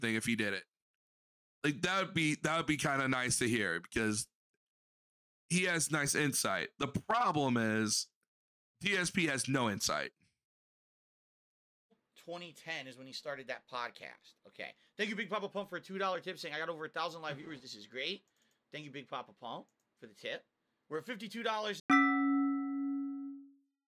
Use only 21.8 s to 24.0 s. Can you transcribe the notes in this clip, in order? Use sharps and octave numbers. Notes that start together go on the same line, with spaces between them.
C#4 E6 B6